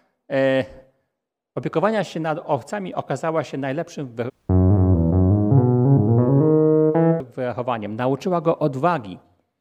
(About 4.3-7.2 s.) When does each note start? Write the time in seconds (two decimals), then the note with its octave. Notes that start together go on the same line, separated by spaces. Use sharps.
4.49 F#2
4.70 G#2
4.76 F#2
4.94 E2
5.12 F#2
5.30 G#2
5.51 C#3
5.58 B2
5.85 C#3
5.97 G#2
6.08 A#2
6.18 B2
6.28 C#3
6.40 D#3
6.95 E3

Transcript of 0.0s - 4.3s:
e, opiekowania się nad owcami okazała się najlepszym